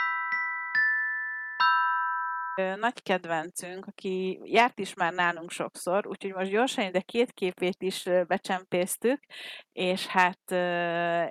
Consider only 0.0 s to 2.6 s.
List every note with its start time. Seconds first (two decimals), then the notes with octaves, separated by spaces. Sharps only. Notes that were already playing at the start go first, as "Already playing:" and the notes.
Already playing: B5 E6 G6 B6
0.32 B6
0.75 A6
1.60 B5 E6 G6